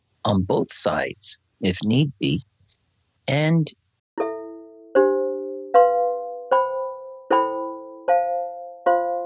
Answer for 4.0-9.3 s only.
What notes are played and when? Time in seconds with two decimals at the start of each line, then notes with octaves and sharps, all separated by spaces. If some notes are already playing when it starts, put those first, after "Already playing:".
4.18 E4 A4 E5
4.95 D4 G4 C5
5.74 B4 F5 C6
6.51 C5 G5 B5
7.31 E4 A4 C5 G5 B5
8.08 C5 F5 A5
8.86 F4 C5 F5 C6